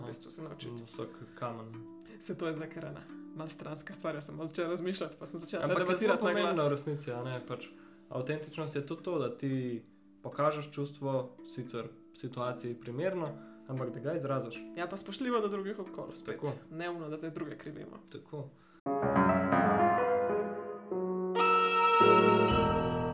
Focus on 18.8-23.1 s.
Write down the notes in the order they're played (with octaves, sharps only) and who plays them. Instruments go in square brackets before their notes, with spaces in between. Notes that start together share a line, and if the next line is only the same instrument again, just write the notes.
[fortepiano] C#3
C#2
F#2
E5
F2
G#2
F4
B4
G#3
[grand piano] F#3
[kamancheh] A#4 E6
[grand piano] A2 F#3 G#3
E1 F#7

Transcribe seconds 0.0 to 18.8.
Aha. bistvu se naučiti. Da so kamen. Se to je zdaj kar ena mal stranska stvar, jaz sem malo začela razmišljati, pa sem začela Ampak debatirati na pomembno v glas. resnici, a ne pač. Avtentičnost je tudi to, da ti pokažeš čustvo, sicer v situaciji primerno, ampak da ga izraziš. Ja, pa spoštljivo do drugih okolij. Tako. Ne umno, da zdaj druge krivimo. Tako.